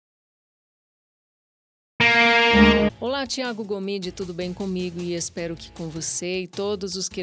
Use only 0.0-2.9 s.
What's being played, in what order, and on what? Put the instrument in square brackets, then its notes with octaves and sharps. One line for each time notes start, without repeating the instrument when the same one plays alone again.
[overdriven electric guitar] A#3
[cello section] D2 G#3